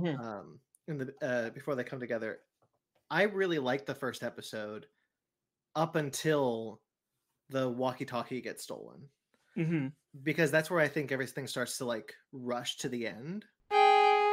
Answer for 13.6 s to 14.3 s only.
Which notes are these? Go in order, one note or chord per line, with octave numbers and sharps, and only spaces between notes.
G#4 G5